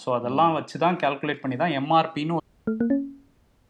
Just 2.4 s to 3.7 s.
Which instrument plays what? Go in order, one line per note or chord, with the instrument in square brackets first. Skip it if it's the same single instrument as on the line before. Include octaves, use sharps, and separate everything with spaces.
[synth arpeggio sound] A3
A#3
C#4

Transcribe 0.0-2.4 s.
ஸோ அதெல்லாம் வச்சு தான் கால்குலேட் பண்ணி தான் எம்ஆர்பின்னு